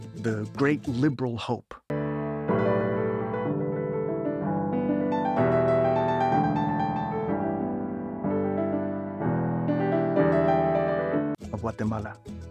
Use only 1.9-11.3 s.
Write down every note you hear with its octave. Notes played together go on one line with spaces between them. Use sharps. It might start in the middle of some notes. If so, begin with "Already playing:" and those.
Already playing: D2 D3 A3 B4 D5
B1 A2 G3 B4
B4
D5
B4
A4
G4
B4
E1 D2 D3 G3 A4
B4
A4
B4
A4
E4
D4
G1 G2 E3
B3
D4
B4
A5
G5
E2 B2 G3 E5
E5
E5
G5
A5
A5
G5
E1 D2 D3 G5
G5
A5
A5
G5
A5
A4
A1 G2 E3 G3 G4
G4
E4
B3
G1 G2 G3
A4
G4
E4
D4
E1 E2 B2
D4
G4
E4
E2 D3 G3 D5
E5
E5
G5
E5
D5
D5
B4
D3 A3 A4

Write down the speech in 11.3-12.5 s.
of Guatemala,